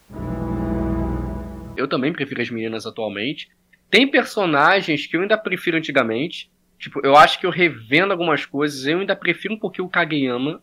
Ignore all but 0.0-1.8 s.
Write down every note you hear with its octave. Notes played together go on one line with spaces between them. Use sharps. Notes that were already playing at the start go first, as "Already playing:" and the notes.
F1 B1 E3 G#3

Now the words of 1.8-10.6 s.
Eu também prefiro as meninas atualmente. Tem personagens que eu ainda prefiro antigamente. Tipo, eu acho que eu revendo algumas coisas, eu ainda prefiro um pouquinho o Kageyama